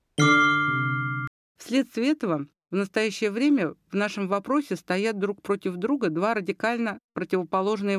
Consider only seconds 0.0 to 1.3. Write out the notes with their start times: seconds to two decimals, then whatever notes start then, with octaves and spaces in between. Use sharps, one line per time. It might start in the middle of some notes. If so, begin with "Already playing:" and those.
0.18 D3 D6 F6 C7 G7
0.68 C3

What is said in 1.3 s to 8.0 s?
Вследствие этого в настоящее время в нашем вопросе стоят друг против друга два радикально противоположные